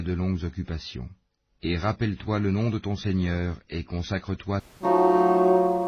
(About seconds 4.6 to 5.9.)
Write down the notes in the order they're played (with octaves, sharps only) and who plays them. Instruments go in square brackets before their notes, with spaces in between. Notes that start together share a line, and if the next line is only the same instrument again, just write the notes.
[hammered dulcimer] F3 F4 [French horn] F#3 [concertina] A3 D#4 F#4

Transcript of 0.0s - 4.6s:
de longues occupations. Et rappelle-toi le nom de ton Seigneur et consacre-toi